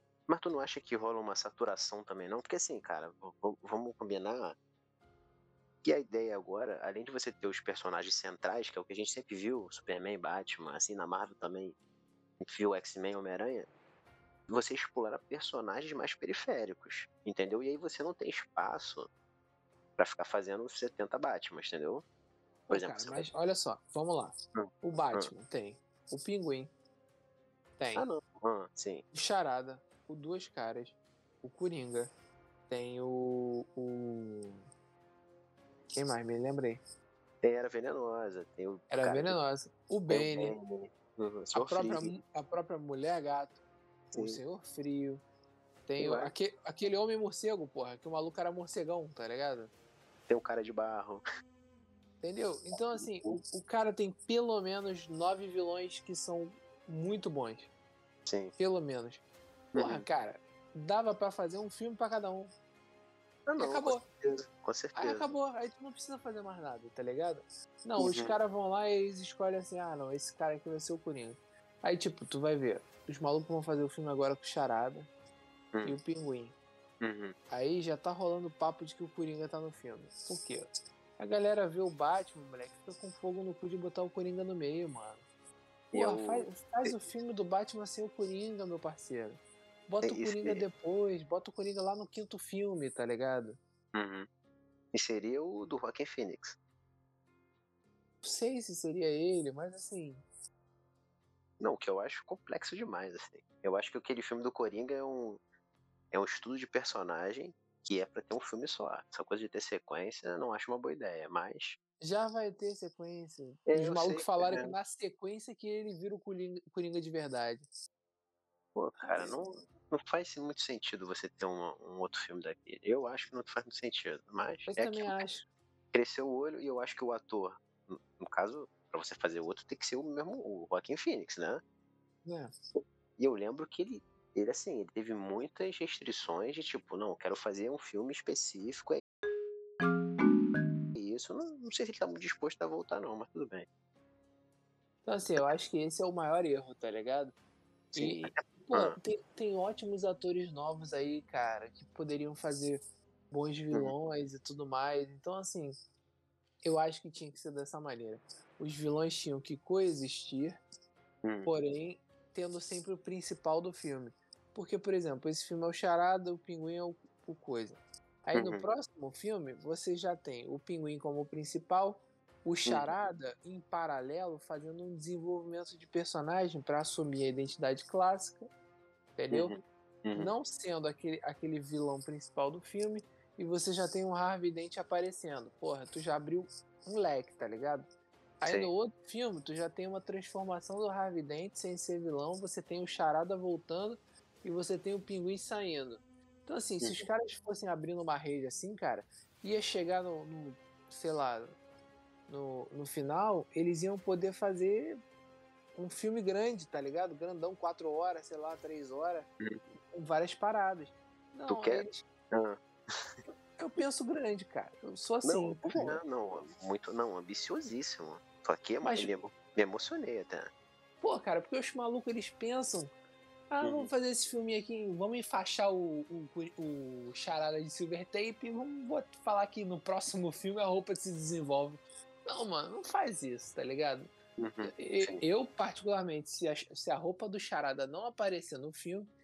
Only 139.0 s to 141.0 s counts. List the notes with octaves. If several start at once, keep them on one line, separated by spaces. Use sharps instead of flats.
G#4
F3 C4 G#4 D6 F6
G#3 A3 B3 C4 D4 F#4
D#3 G#6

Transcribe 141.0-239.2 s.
isso. Não, não sei se ele tá muito disposto a voltar, não, mas tudo bem. Então, assim, eu acho que esse é o maior erro, tá ligado? Sim. E, pô, ah. tem, tem ótimos atores novos aí, cara, que poderiam fazer bons uhum. vilões hum. e tudo mais. Então, assim, eu acho que tinha que ser dessa maneira. Os vilões tinham que coexistir, hum. porém, tendo sempre o principal do filme. Porque, por exemplo, esse filme é o Charada, o Pinguim é o, o Coisa. Aí uhum. no próximo filme, você já tem o Pinguim como principal, o uhum. Charada uhum. em paralelo fazendo um desenvolvimento de personagem para assumir a identidade clássica, entendeu? Uhum. uhum. Não sendo aquele, aquele vilão principal do filme, e você já tem um Harvey Dent aparecendo. Porra, tu já abriu um leque, tá ligado? Aí Sim. no outro filme, tu já tem uma transformação do Harvey Dent sem ser vilão, você tem o Charada voltando e você tem o pinguim saindo. Então, assim, se os uhum. caras fossem abrindo uma rede assim, cara, ia chegar no, no sei lá, no, no final, eles iam poder fazer um filme grande, tá ligado? Grandão, quatro horas, sei lá, três horas, uhum. com várias paradas. Não, tu quer? Eles... Ah. Eu penso grande, cara. Eu sou assim. Não, não, não, muito, não, ambiciosíssimo. Só que Mas... me, me emocionei até. Pô, cara, porque os malucos eles pensam Ah, uhum. vamos fazer esse filme aqui, vamos enfaixar o, o, o charada de Silver Tape e vamos falar que no próximo filme a roupa se desenvolve. Não, mano, não faz isso, tá ligado? Uhum, eu, eu, particularmente, se a, se a roupa do charada não aparecer no filme,